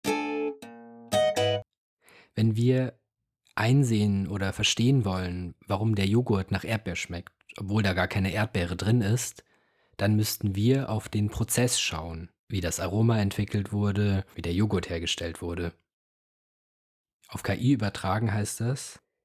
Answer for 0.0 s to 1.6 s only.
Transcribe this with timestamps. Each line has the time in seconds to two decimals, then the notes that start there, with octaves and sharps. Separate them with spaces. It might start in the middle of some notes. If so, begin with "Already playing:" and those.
0.04 D2 D4 A4 G#5
0.62 A#2
1.12 D2 D#5 F#5
1.36 G#2 E4 B4 D#5 F#5